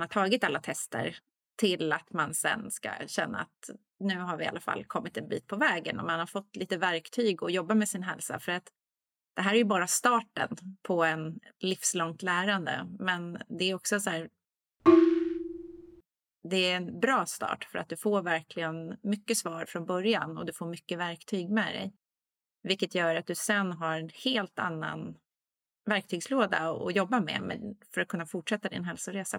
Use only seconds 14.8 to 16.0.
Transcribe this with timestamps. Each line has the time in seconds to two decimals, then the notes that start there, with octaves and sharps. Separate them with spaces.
14.86 E4 F4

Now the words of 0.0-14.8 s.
har tagit alla tester till att man sen ska känna att nu har vi i alla fall kommit en bit på vägen och man har fått lite verktyg att jobba med sin hälsa. För att det här är ju bara starten på en livslångt lärande. Men det är också så här,